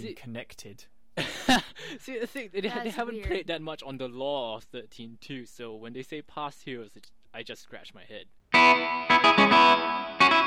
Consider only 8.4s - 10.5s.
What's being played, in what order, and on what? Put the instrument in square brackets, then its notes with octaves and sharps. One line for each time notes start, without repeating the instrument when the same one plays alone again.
[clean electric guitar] B3 E4
B3 E4
E4 G#4
G#3 C#4
B3 E4
C#4 F#4
E4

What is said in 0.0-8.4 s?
been connected? See, the thing they, they haven't weird. played that much on the lore of 13.2, so when they say past heroes, it, I just scratch my head.